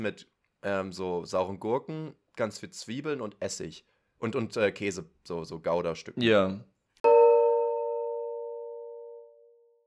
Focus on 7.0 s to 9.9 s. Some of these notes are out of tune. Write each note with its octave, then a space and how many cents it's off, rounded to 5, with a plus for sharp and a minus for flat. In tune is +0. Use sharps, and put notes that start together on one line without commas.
A#4 +15 D5 -15 A#5 -40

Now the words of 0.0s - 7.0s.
mit ähm, so sauren Gurken, ganz viel Zwiebeln und Essig. Und, und äh, Käse, so, so Gouda-Stücken. Ja.